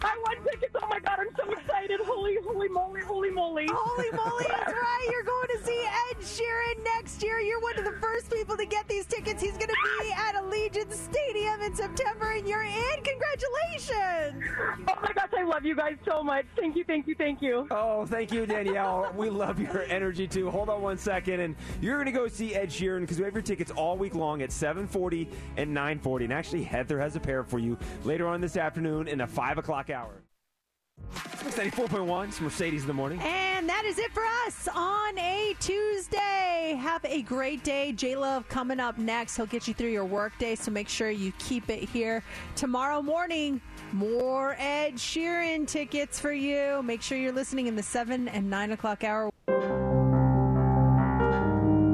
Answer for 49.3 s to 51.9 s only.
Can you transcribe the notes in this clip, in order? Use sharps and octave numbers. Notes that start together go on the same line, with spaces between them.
G3 C5
C2
C3
C2
G3
C2
C3
C2
G3 A#4
G#2
D#3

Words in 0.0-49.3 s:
I won tickets! Oh my god, I'm so excited! Holy, holy moly! Holy moly! Holy moly, that's right. You're going to see Ed Sheeran next year. You're one of the first people to get these tickets. He's going to be at Allegiant Stadium in September, and you're in. Congratulations. Oh my gosh, I love you guys so much. Thank you, thank you, thank you. Oh, thank you, Danielle. we love your energy too. Hold on one second, and you're going to go see Ed Sheeran because we have your tickets all week long at 7:40 and 9:40. And actually, Heather has a pair for you later on this afternoon in the five o'clock hour. It's 94.1. It's Mercedes in the morning. And that is it for us on a Tuesday. Have a great day. J Love coming up next. He'll get you through your workday, so make sure you keep it here. Tomorrow morning, more Ed Sheeran tickets for you. Make sure you're listening in the 7 and 9 o'clock hour.